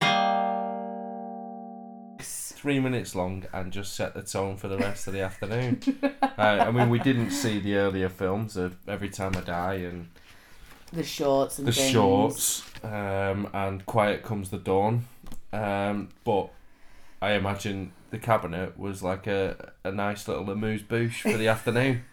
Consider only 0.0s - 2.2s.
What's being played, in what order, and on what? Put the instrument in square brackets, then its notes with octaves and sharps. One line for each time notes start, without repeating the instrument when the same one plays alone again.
[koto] G3 A#3 D#5 F5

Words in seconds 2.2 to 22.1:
Three minutes long, and just set the tone for the rest of the afternoon. uh, I mean, we didn't see the earlier films of Every Time I Die and The shorts and the things. shorts, um, and Quiet Comes the Dawn. Um, but I imagine the cabinet was like a, a nice little amuse bouche for the afternoon.